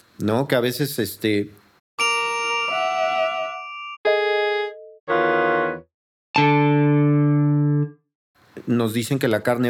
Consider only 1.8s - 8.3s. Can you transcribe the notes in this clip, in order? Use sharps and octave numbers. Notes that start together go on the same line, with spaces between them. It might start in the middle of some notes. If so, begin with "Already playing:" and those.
A#4 D6 D7 F7
E5 F#5
G#4 A4 D#5
E2 D#3 F4 F#4 B4 C#5
D3 A5